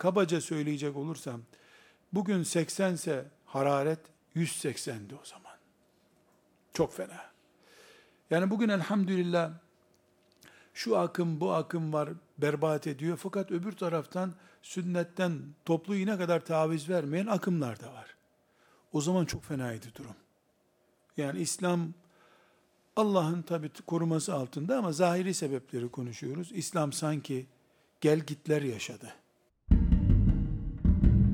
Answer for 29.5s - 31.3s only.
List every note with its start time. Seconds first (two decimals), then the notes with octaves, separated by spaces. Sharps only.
29.71 A#3
29.92 G2
30.09 G#1 E2
30.27 D#3 C#4
30.85 D#2 G3
31.04 C2 A2